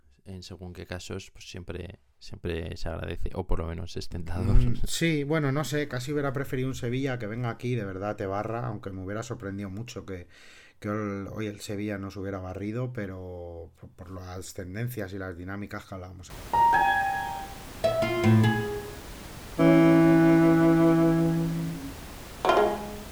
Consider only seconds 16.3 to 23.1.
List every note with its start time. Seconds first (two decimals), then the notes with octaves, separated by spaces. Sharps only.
16.53 A#5
16.73 G5 G#5
17.84 E5
18.02 F4
18.24 A2
18.43 G#4
19.59 E3 C#4
22.45 F#3 F4
22.57 G#3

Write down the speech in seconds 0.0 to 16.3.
en según qué casos, pues siempre, siempre se agradece, o por lo menos es tentador. Mm, sí, bueno, no sé, casi hubiera preferido un Sevilla que venga aquí, de verdad te barra, aunque me hubiera sorprendido mucho que, hoy el Sevilla nos hubiera barrido, pero por, las tendencias y las dinámicas que hablábamos